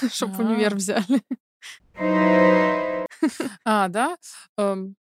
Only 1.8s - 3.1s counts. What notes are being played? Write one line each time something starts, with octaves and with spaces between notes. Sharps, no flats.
F#3 D#4 E4 B4 C5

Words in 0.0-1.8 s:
чтобы универ А, взяли.